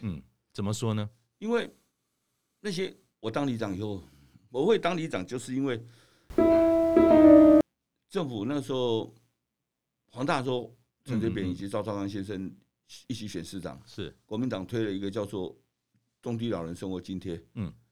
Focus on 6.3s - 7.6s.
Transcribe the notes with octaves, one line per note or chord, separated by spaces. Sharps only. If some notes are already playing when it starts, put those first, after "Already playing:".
E4
E4
D#4
D4
D4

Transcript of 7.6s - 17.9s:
政府那时候黄大洲、陈水扁以及赵少康先生一起选市长，是。国民党推了一个叫做中低老人生活津贴，嗯，